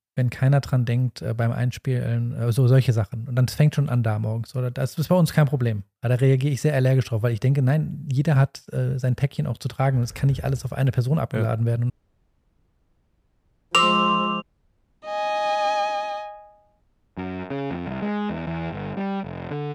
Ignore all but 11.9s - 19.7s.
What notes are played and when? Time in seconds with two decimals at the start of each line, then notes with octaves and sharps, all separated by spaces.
13.75 F3 G#3 C5 C6 D6 E6 F7
15.06 D#5 G#5
17.17 F#2
17.50 C#3
17.71 F2
17.86 C2
18.02 G#3
18.30 E2
18.47 E2
18.72 G1
18.97 G3
19.24 F1
19.51 D3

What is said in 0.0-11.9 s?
Wenn keiner dran denkt, äh, beim Einspielen, äh, so solche Sachen. Und dann fängt schon an da morgens. Oder das ist bei uns kein Problem. Aber da reagiere ich sehr allergisch drauf, weil ich denke, nein, jeder hat äh, sein Päckchen auch zu tragen und es kann nicht alles auf eine Person abgeladen werden und